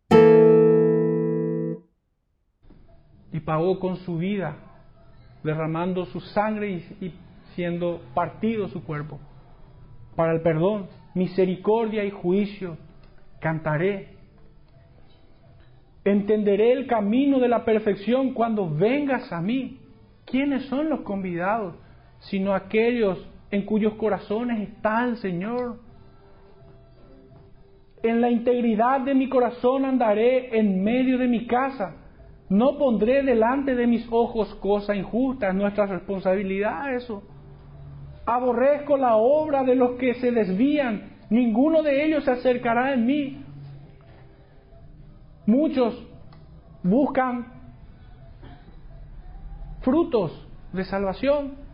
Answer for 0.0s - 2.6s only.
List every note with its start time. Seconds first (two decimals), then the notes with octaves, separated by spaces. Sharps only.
0.11 E3 A#3 A4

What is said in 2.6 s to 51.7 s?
y pagó con su vida, derramando su sangre y, siendo partido su cuerpo. Para el perdón, misericordia y juicio, cantaré. Entenderé el camino de la perfección cuando vengas a mí. ¿Quiénes son los convidados? Sino aquellos en cuyos corazones está el Señor. En la integridad de mi corazón andaré en medio de mi casa. No pondré delante de mis ojos cosa injusta. Es nuestra responsabilidad eso. Aborrezco la obra de los que se desvían. Ninguno de ellos se acercará en mí. Muchos buscan frutos de salvación.